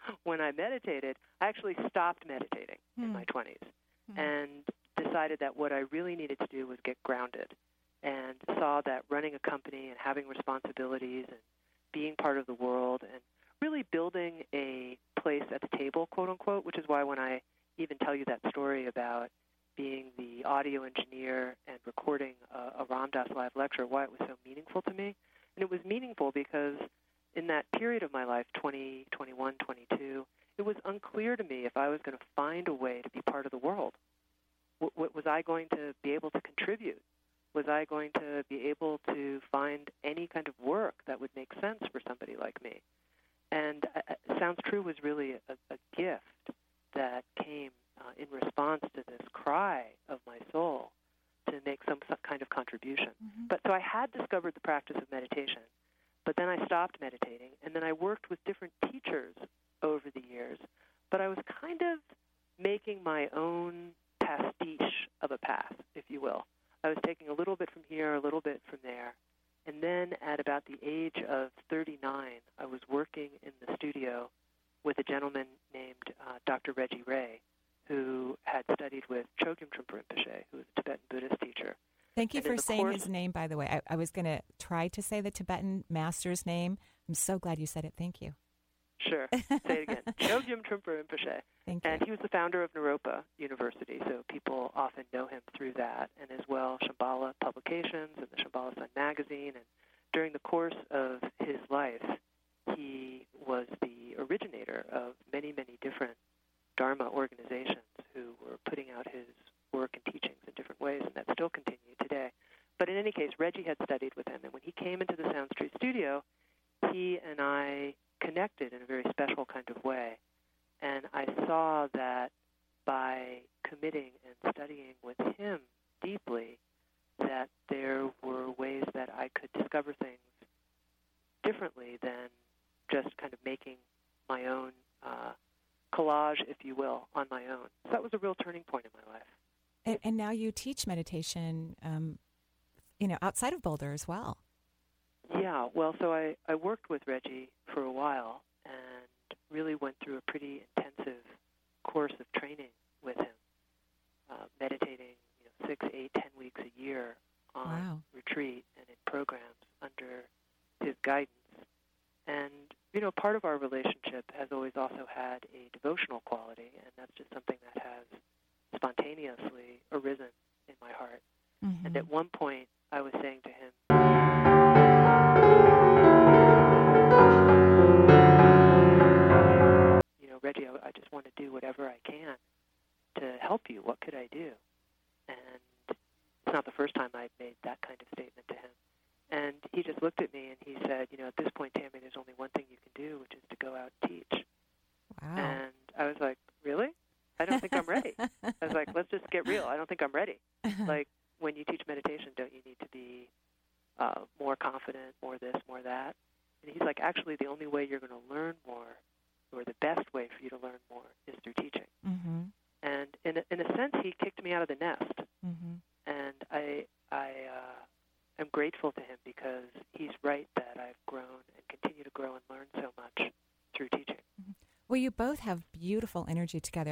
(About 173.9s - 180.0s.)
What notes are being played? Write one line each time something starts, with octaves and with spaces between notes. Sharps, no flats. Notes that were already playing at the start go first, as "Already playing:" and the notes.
Already playing: D#2 D3 F#4
D#2
D#2 G4
D3 A4
D3 A#4
D#2 A4
G#4
A4
G4
D#2
F#4
D#2
E4
D3 A#4
A4
A#4
A4
D#2
A4
D3
A4
B4
F#2 A#4
F#2
F3
D3 A4
F#2
F3
F#2
G#1
F#2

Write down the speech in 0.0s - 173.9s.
when I meditated, I actually stopped meditating in Hmm. my 20s and decided that what I really needed to do was get grounded and saw that running a company and having responsibilities and being part of the world and really building a place at the table, quote unquote, which is why when I even tell you that story about being the audio engineer and recording a, a Ram Dass live lecture, why it was so meaningful to me. And it was meaningful because in that period of my life, 20, 21, 22, it was unclear to me if I was going to find a way to be part of the world. What, what was I going to be able to contribute? Was I going to be able to find any kind of work that would make sense for somebody like me? And uh, uh, Sounds True was really a, a gift that came uh, in response to this cry of my soul to make some s- kind of contribution. But so I had discovered the practice of meditation, but then I stopped meditating, and then I worked with different teachers over the years. But I was kind of making my own pastiche of a path, if you will. I was taking a little bit from here, a little bit from there. And then at about the age of 39, I was working in the studio with a gentleman named uh, Dr. Reggie Ray, who had studied with Chogyam Trungpa Rinpoche, who was a Tibetan Buddhist teacher. Thank you for saying course- his name, by the way. I, I was going to try to say the Tibetan master's name. I'm so glad you said it. Thank you. Sure, say it again. Chogyam Trungpa Rinpoche. Thank you. And he was the founder of Naropa University, so people often know him through that, and as well Shambhala Publications and the Shambhala Sun magazine. And during the course of his life, he was the originator of many, many different Dharma organizations who were putting out his work and teachings in different ways, and that still continue today. But in any case, Reggie had studied with him, and when he came into the Sounds True studio, he and I connected in a very special kind of way. And I saw that by committing and studying with him deeply that there were ways that I could discover things differently than just kind of making my own uh, collage, if you will, on my own. So that was a real turning point in my life. And, and now you teach meditation, um, you know, outside of Boulder as well. Yeah, well, so I, I worked with Reggie for a while and really went through a pretty intensive course of training with him, uh, meditating you know, six, eight, ten weeks a year on Wow. retreat and in programs under his guidance. And, you know, part of our relationship has always also had a devotional quality, and that's just something that has spontaneously arisen in my heart. Mhm. And at one point, I was saying to him,